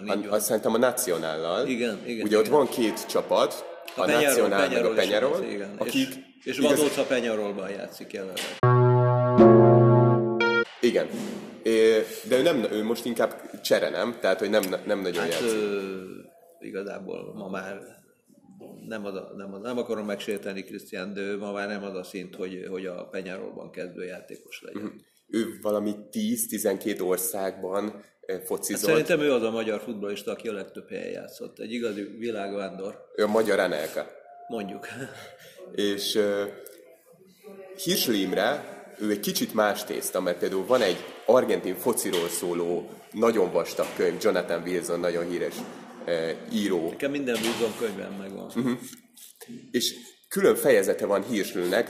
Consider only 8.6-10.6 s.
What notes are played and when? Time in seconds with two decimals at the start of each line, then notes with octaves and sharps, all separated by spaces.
8.63 B2
9.38 A3 F4 C#5
10.40 A#4